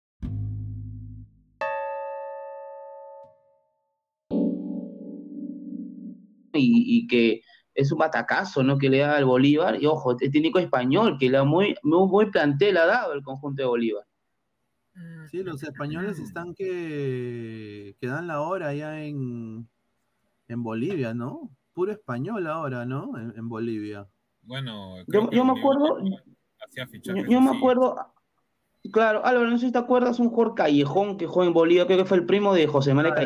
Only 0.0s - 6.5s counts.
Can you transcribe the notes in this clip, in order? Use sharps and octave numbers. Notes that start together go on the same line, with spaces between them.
G#1 B3
C#5 D#5 A5
F#3 G#3 A3 B3 C#4 D4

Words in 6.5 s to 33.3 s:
Y, y que es un batacazo, ¿no? Que le da al Bolívar, y ojo, es técnico español, que le da muy, muy, muy plantel ha dado el conjunto de Bolívar. Sí, los españoles están que, que dan la hora ya en, en Bolivia, ¿no? Puro español ahora, ¿no? En, en Bolivia. Bueno, Yo, me acuerdo, Hacía fichajes yo me acuerdo, claro, Álvaro, no sé si te acuerdas, un jugador Callejón que juega en Bolivia, creo que fue el primo de José María Claro.